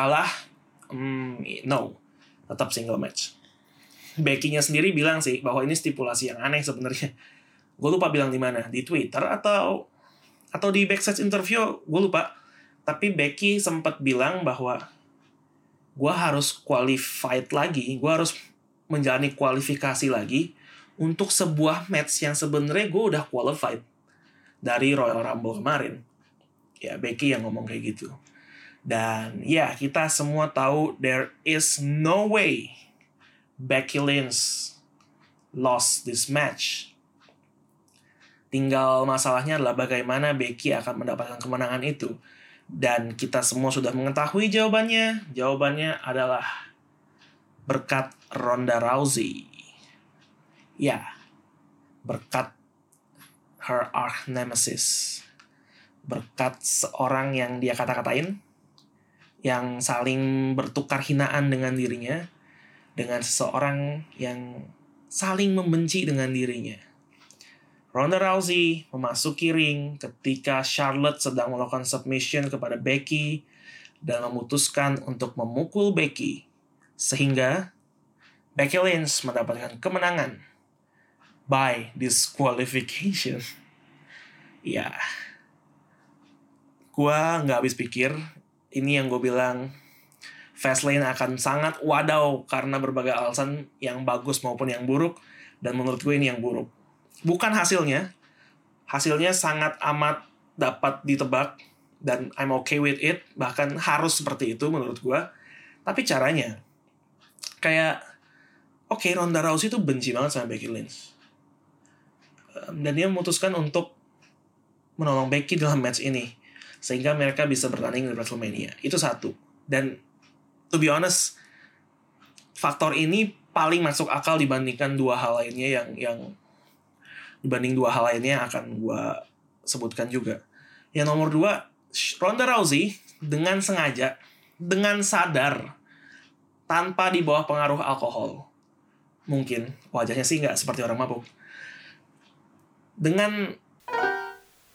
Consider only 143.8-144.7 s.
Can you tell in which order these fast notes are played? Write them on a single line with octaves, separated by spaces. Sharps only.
B4 A#4 F#5 G4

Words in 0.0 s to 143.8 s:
kalah, mm, no, tetap single match. Becky-nya sendiri bilang sih bahwa ini stipulasi yang aneh sebenarnya. Gue lupa bilang di mana, di Twitter atau atau di backstage interview, gue lupa. Tapi Becky sempat bilang bahwa gue harus qualified lagi, gue harus menjalani kualifikasi lagi untuk sebuah match yang sebenarnya gue udah qualified dari Royal Rumble kemarin. Ya Becky yang ngomong kayak gitu. Dan ya kita semua tahu there is no way Becky Lynch lost this match. Tinggal masalahnya adalah bagaimana Becky akan mendapatkan kemenangan itu. Dan kita semua sudah mengetahui jawabannya. Jawabannya adalah berkat Ronda Rousey. Ya, berkat her arch nemesis. Berkat seorang yang dia kata-katain, yang saling bertukar hinaan dengan dirinya, dengan seseorang yang saling membenci dengan dirinya. Ronda Rousey memasuki ring ketika Charlotte sedang melakukan submission kepada Becky dan memutuskan untuk memukul Becky sehingga Becky Lynch mendapatkan kemenangan by disqualification. ya, gua nggak habis pikir. Ini yang gue bilang Fastlane akan sangat wadaw karena berbagai alasan yang bagus maupun yang buruk dan menurut gue ini yang buruk. Bukan hasilnya, hasilnya sangat amat dapat ditebak dan I'm okay with it, bahkan harus seperti itu menurut gue. Tapi caranya, kayak, oke okay, Ronda Rousey itu benci banget sama Becky Lynch. Dan dia memutuskan untuk menolong Becky dalam match ini. Sehingga mereka bisa bertanding di WrestleMania. Itu satu. Dan to be honest faktor ini paling masuk akal dibandingkan dua hal lainnya yang yang dibanding dua hal lainnya akan gue sebutkan juga. Yang nomor dua, Ronda Rousey dengan sengaja, dengan sadar, tanpa di bawah pengaruh alkohol. Mungkin wajahnya sih nggak seperti orang mabuk. Dengan